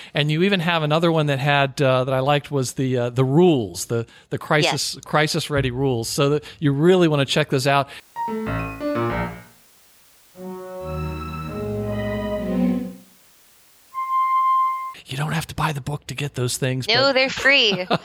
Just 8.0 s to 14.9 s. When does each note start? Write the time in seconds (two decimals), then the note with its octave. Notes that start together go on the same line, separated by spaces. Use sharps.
8.16 A#5
8.28 A3
8.46 A1
8.59 D#7
8.80 D4
8.95 A#2
9.10 A#1
10.35 F#3
10.77 D#2 E6
11.43 B1 A2 G#3
11.79 D#5 B5
12.33 F#3 B3 C4
13.95 C6